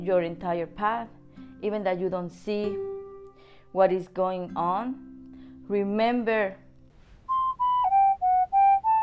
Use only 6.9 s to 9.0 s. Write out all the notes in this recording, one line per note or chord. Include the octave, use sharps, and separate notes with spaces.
C6
B5
F#5
G5
F#5
G5
A5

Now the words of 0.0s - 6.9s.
your entire path even that you don't see what is going on remember